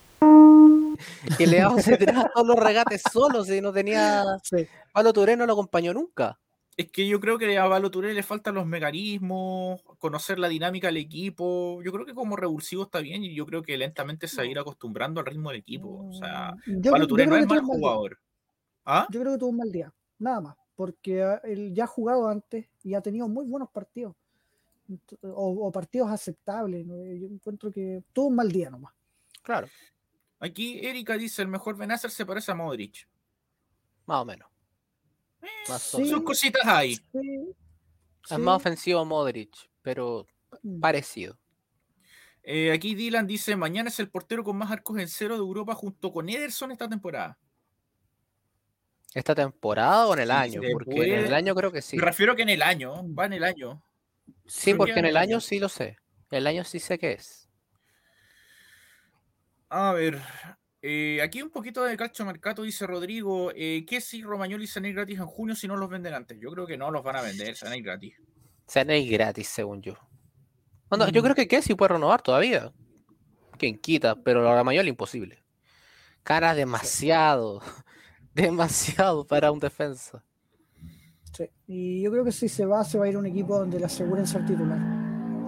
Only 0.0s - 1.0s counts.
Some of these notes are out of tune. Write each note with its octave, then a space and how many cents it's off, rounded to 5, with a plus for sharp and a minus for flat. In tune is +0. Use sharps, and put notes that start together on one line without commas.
D#4 -25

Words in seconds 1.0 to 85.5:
y Leao se tiraba todos los regates solos y no tenía. Sí. no lo acompañó nunca. Es que yo creo que a Valo le faltan los mecanismos, conocer la dinámica del equipo. Yo creo que como revulsivo está bien y yo creo que lentamente se va a ir acostumbrando al ritmo del equipo. O sea, yo, no es mal jugador. ¿Ah? Yo creo que tuvo un mal día, nada más, porque él ya ha jugado antes y ha tenido muy buenos partidos. O, partidos aceptables. Yo encuentro que tuvo un mal día nomás. Claro. Aquí Erika dice: el mejor Benacer se parece a Modric. Más o menos. Sus cositas ahí. Es más ofensivo Modric, pero mm. parecido. Eh, aquí Dylan dice: Mañana es el portero con más arcos en cero de Europa junto con Ederson esta temporada. ¿Esta temporada o en el año? Porque en el año creo que sí. Me refiero que en el año, va en el año. Sí, porque en el año sí lo sé. El año sí sé qué es. A ver, eh, aquí un poquito de calcio mercado, dice Rodrigo. Eh, ¿Qué si Romagnoli se van a ir gratis en junio si no los venden antes? Yo creo que no los van a vender, se van a ir gratis. Se van a ir gratis, según yo. Bueno, Yo creo que Kessi puede renovar todavía. Quien quita, pero lo Romagnoli imposible. Cara demasiado, demasiado para un defensa. Sí. Y yo creo que si se va, se va a ir a un equipo donde le aseguren ser titular.